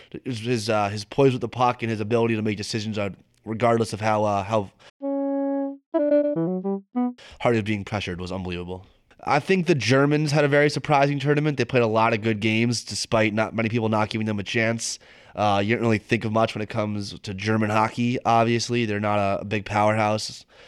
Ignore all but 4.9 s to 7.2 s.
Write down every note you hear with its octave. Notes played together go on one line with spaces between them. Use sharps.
C#4
E4
D4
D4
D4
E3
F#3
G3
B3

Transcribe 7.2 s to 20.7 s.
hard he was being pressured was unbelievable. I think the Germans had a very surprising tournament. They played a lot of good games, despite not many people not giving them a chance. Uh, you don't really think of much when it comes to German hockey. Obviously, they're not a big powerhouse